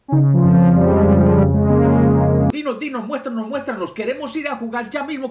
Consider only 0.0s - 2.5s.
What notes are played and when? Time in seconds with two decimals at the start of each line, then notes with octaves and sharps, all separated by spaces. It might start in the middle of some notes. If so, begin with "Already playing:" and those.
0.08 C#4
0.12 C#3 D#4
0.34 F3
0.43 F2
0.54 F3
0.75 F2 G3
0.86 G#3
0.96 G3
1.06 F2
1.17 F3
1.38 C#3 G3
1.54 G#3
1.69 C#3 A#3
1.85 G#3
2.01 C#3